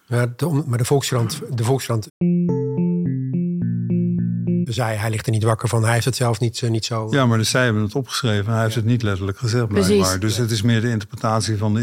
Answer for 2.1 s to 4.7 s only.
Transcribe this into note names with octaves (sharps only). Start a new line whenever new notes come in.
F3
C3 A4
F3
C3
F3
A#2
F3
A#2
F3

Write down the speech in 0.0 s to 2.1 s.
Ja, de, maar de Volkskrant, de Volkskrant